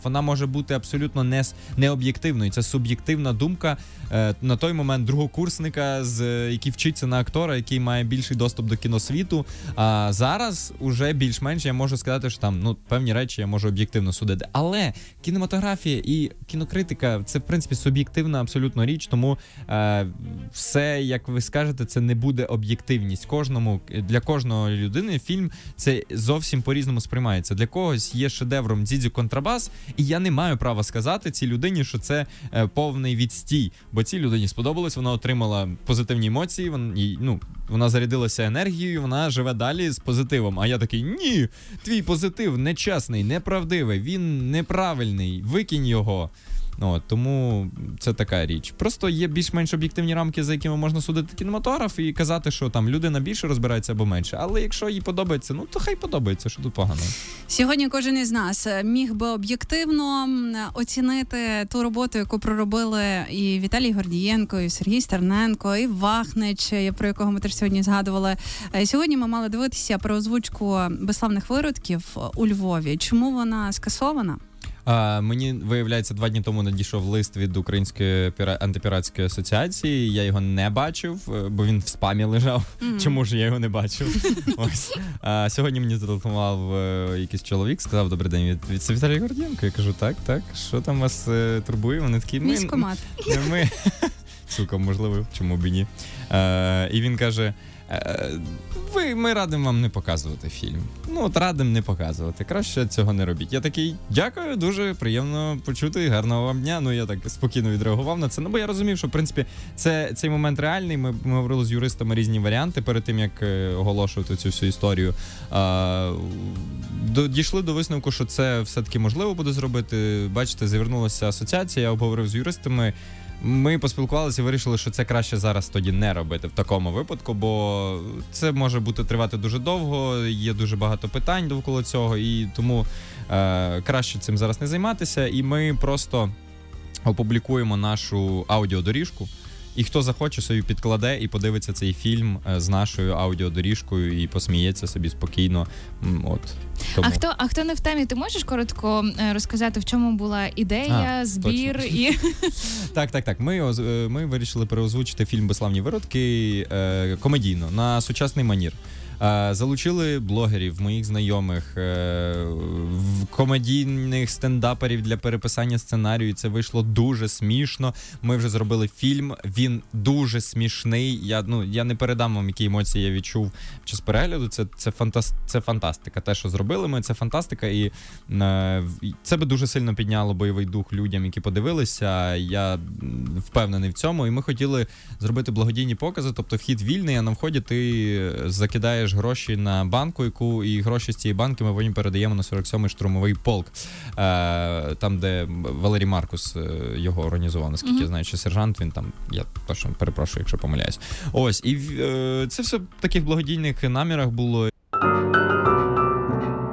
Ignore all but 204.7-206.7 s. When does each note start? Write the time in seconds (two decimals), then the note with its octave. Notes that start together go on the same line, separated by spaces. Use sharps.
204.93 E6
205.01 G2 D3 F#3 A#3 D4 D#6 F6
205.34 E6 F#6
205.50 D#6 F6
205.65 C2 B2 F#3 B3 D6 E6
205.97 D6 E6
206.29 C2 B2 F#3 A3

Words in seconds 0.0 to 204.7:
Вона може бути абсолютно не не об'єктивною. Це суб'єктивна думка е, на той момент другокурсника, з який вчиться на актора, який має більший доступ до кіносвіту. А зараз уже більш-менш я можу сказати, що там ну певні речі я можу об'єктивно судити. Але кінематографія і кінокритика це в принципі суб'єктивна абсолютно річ. Тому е, все, як ви скажете, це не буде об'єктивність. Кожному для кожної людини фільм це зовсім по-різному сприймається. Для когось є шедевром дідзю контрабас, і я не маю права сказати цій людині, що це е, повний відстій. Бо цій людині сподобалось, вона отримала позитивні емоції. Вона ну вона зарядилася енергією, вона живе далі з позитивом. А я такий ні, твій позитив нечесний, неправдивий, він неправильний. Викинь його. Ну, Тому це така річ. Просто є більш-менш об'єктивні рамки, за якими можна судити кінематограф і казати, що там людина більше розбирається або менше. Але якщо їй подобається, ну то хай подобається, що тут погано. Сьогодні кожен із нас е, міг би об'єктивно оцінити ту роботу, яку проробили і Віталій Гордієнко, і Сергій Стерненко, і Вахнич, е, про якого ми теж сьогодні згадували. Е, сьогодні ми мали дивитися про озвучку безславних виродків у Львові. Чому вона скасована? А, Мені виявляється, два дні тому надійшов лист від Української антипіратської асоціації. Я його не бачив, е, бо він в спамі лежав. Mm-hmm. Чому ж я його не бачив? Ось а сьогодні мені зателефонував е, якийсь чоловік, сказав Добрий день від від Віталія Гордієнко. Я кажу, так, так. Що там вас е, турбує? Вони такі ми, ми сука, можливо, чому б і ні. Е, І він каже. Е, ви ми радимо вам не показувати фільм. Ну от радимо не показувати. Краще цього не робіть. Я такий дякую, дуже приємно почути. Гарного вам дня. Ну я так спокійно відреагував на це. Ну бо я розумів, що в принципі це цей момент реальний. Ми ми говорили з юристами різні варіанти перед тим як е, оголошувати цю всю історію. До, Дійшли до висновку, що це все таки можливо буде зробити. Бачите, звернулася асоціація. Я обговорив з юристами. Ми поспілкувалися і вирішили, що це краще зараз тоді не робити в такому випадку, бо це може бути тривати дуже довго, є дуже багато питань довкола цього, і тому е, краще цим зараз не займатися. І ми просто опублікуємо нашу аудіодоріжку. І хто захоче, собі підкладе і подивиться цей фільм е, з нашою аудіодоріжкою і посміється собі спокійно. От тому. А хто а хто не в темі? Ти можеш коротко е, розказати, в чому була ідея, а, збір точно. і так, так, так. Ми е, ми вирішили переозвучити фільм Безславні виродки комедійно на сучасний манір. Залучили блогерів, моїх знайомих, е, комедійних стендаперів для переписання сценарію. Це вийшло дуже смішно. Ми вже зробили фільм. Він дуже смішний. Я ну я не передам вам, які емоції я відчув час перегляду. Це це, фантаст, це фантастика. Те, що зробили ми, це фантастика, і е, це би дуже сильно підняло бойовий дух людям, які подивилися. Я впевнений в цьому. І ми хотіли зробити благодійні покази. Тобто, вхід вільний, а на вході ти закидаєш вкладаєш гроші на банку, яку і гроші з цієї банки ми потім передаємо на 47-й штурмовий полк, е, там, де Валерій Маркус е, його організував, наскільки mm-hmm. я знаю, чи сержант він там. Я точно перепрошую, якщо помиляюсь. Ось і е, це все в таких благодійних намірах було.